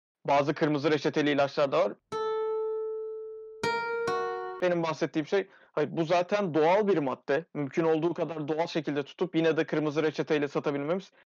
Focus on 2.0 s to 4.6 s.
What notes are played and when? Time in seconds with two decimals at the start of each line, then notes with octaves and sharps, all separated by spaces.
2.12 A4
3.63 A#4
4.07 F#4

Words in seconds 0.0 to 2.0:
bazı kırmızı reçeteli ilaçlar da var.